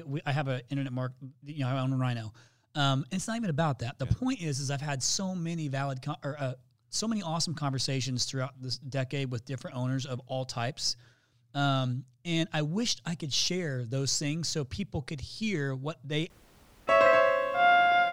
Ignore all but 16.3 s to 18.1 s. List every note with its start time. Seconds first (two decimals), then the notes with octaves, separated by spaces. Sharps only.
16.89 C#5 E5
17.01 C5
17.13 C#5
17.57 F5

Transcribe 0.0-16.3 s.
I have an internet mark you know I own a Rhino. Um, it's not even about that. The yeah. point is is I've had so many valid con- or uh, so many awesome conversations throughout this decade with different owners of all types. Um, and I wished I could share those things so people could hear what they